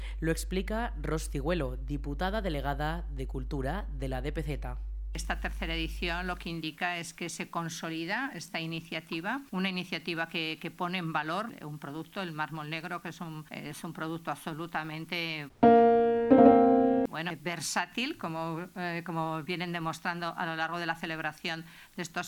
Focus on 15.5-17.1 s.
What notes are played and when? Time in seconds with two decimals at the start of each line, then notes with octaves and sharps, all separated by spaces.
15.63 A#3
16.31 C4
16.38 A#3
16.45 C4